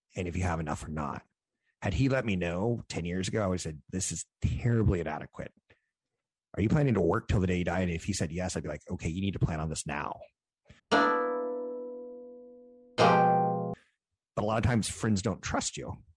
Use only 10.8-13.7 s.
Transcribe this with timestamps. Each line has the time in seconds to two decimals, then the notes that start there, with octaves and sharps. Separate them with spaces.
10.91 A#3 B3 D4 E4
12.98 B2 F3 G#3 A#3 G4 C6